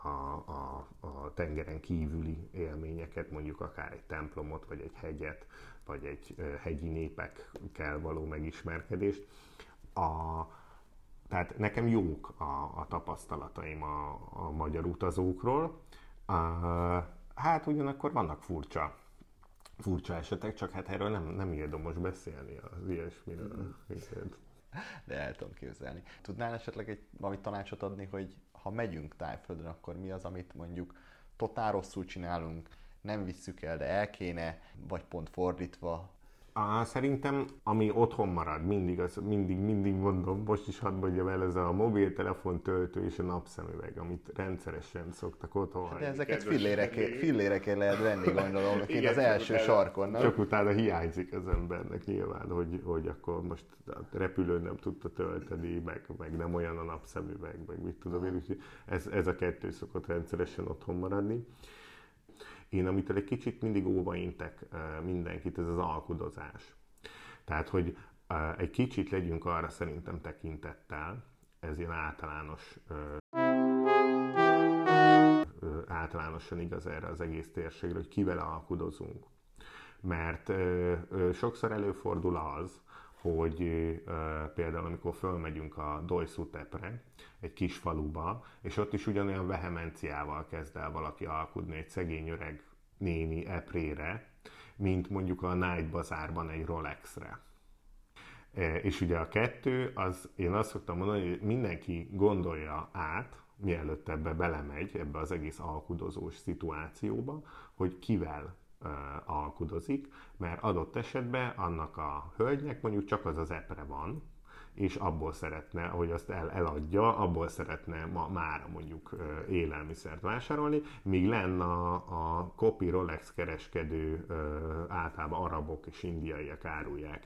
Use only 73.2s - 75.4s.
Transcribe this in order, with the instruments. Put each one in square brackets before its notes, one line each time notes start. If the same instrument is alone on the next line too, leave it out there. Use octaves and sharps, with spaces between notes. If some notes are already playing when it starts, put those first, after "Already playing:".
[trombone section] C3 C4 [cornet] E4
[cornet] G#4
[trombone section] E3 E4 [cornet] G4
[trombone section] D#3 D#4 [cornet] F#4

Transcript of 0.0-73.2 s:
a, a, a tengeren kívüli élményeket, mondjuk akár egy templomot, vagy egy hegyet, vagy egy hegyi népekkel való megismerkedést. A, tehát nekem jók a, a tapasztalataim a, a magyar utazókról. A, hát ugyanakkor vannak furcsa furcsa esetek, csak hát erről nem, nem érdemes beszélni az ilyesmiről. Mm. De el tudom képzelni. Tudnál esetleg egy valami tanácsot adni, hogy ha megyünk tájföldre, akkor mi az, amit mondjuk totál rosszul csinálunk, nem visszük el, de el kéne, vagy pont fordítva, Á, szerintem, ami otthon marad, mindig, az, mindig, mindig mondom, most is hadd mondjam el, ez a mobiltelefon töltő és a napszemüveg, amit rendszeresen szoktak otthon De ezeket fillérekért, fillérekért lehet venni, gondolom, én az első utána, sarkon. Nem? Csak utána hiányzik az embernek nyilván, hogy, hogy akkor most a repülőn nem tudta tölteni, meg, meg nem olyan a napszemüveg, meg mit tudom én, ez, ez a kettő szokott rendszeresen otthon maradni. Én amitől egy kicsit mindig óva intek mindenkit, ez az alkudozás. Tehát, hogy egy kicsit legyünk arra szerintem tekintettel, ez ilyen általános,